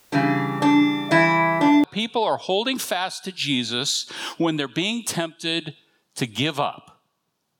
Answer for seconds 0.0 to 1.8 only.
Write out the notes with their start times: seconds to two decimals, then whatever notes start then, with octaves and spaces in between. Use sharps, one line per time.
0.12 C#3 E3 G3 D4
0.62 D4
1.11 E3 E4
1.61 D4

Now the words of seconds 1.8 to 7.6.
people are holding fast to Jesus when they're being tempted to give up,